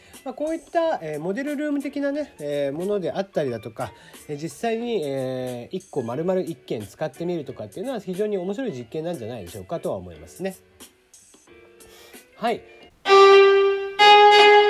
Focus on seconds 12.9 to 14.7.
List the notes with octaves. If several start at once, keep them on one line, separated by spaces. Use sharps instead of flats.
G4
G#4
G#4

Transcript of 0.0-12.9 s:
まあ、こういった、えー、モデルルーム的なね、えー、ものであったりだとか、えー、実際に、えー、1個丸々1件使ってみるとかっていうのは非常に面白い実験なんじゃないでしょうかとは思いますね。はい。